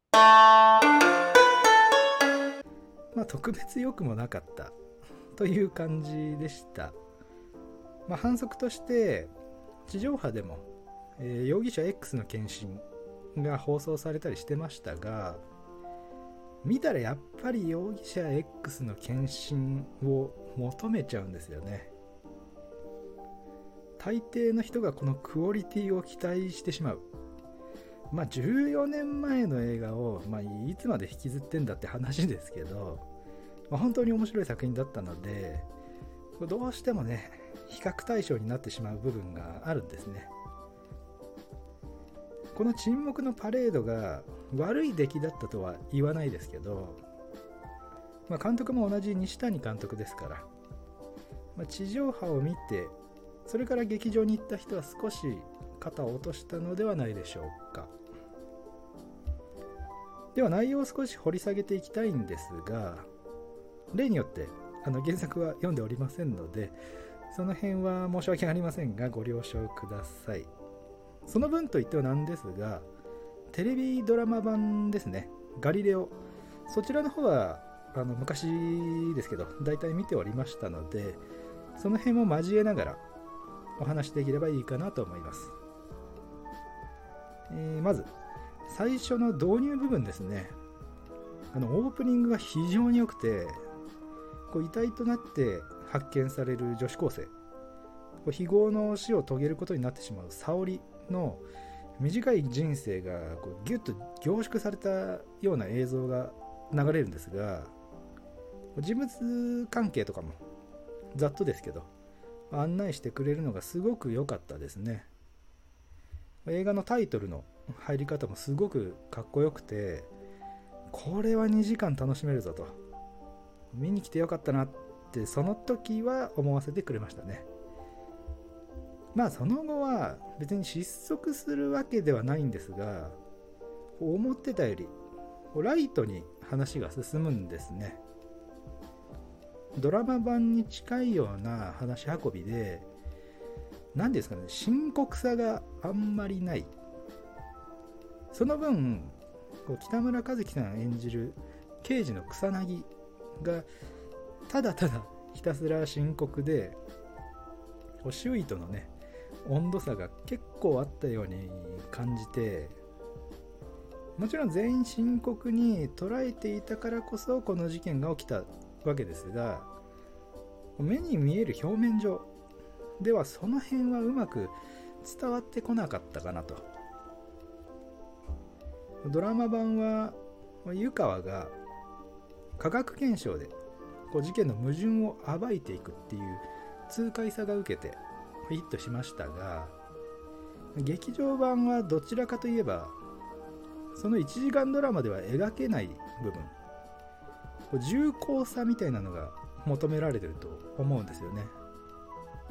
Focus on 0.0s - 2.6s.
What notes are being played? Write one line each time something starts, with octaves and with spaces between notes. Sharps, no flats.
A3
D4
F3
B4
A4
C#5
C#4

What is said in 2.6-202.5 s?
まあ、特別良くもなかったという感じでした、まあ、反則として地上波でも、えー、容疑者 X の検診 が放送されたりしてましたが 見たらやっぱり容疑者 X の検診を求めちゃうんですよね。大抵の人がこのクオリティを期待してしまう。まあ14年前の映画を、まあ、いつまで引きずってんだって話ですけど、まあ、本当に面白い作品だったのでどうしてもね比較対象になってしまう部分があるんですね。この沈黙のパレードが悪い出来だったとは言わないですけど、まあ、監督も同じ西谷監督ですから、まあ、地上波を見てそれから劇場に行った人は少し肩を落としたのではないでしょうか。では内容を少し掘り下げていきたいんですが例によってあの原作は読んでおりませんのでその辺は申し訳ありませんがご了承ください。その分といってはなんですがテレビドラマ版ですね。ガリレオ。そちらの方はあの昔ですけど大体見ておりましたのでその辺も交えながらお話しできればいいかなと思います、えー、まず最初の導入部分ですね。あのオープニングが非常に良くてこう遺体となって発見される女子高生。非業の死を遂げることになってしまう沙織の短い人生がこうギュッと凝縮されたような映像が流れるんですが人物関係とかもざっとですけど案内してくれるのがすごく良かったですね。映画のタイトルの入り方もすごくかっこよくて これは2時間楽しめるぞと。見に来てよかったな。ってその時は思わせてくれましたね。まあその後は別に失速するわけではないんですが思ってたよりライトに話が進むんですね。ドラマ版に近いような話運びで何ですかね深刻さがあんまりない。その分北村一樹さん演じる刑事の草薙がただただひたすら深刻で周囲とのね温度差が結構あったように感じてもちろん全員深刻に捉えていたからこそこの事件が起きたわけですが目に見える表面上ではその辺はうまく伝わってこなかったかなと。ドラマ版は湯川が科学検証でこう事件の矛盾を暴いていくっていう痛快さが受けてヒットしましたが劇場版はどちらかといえば その1時間ドラマでは描けない 部分こう重厚さみたいなのが求められてると思うんですよね、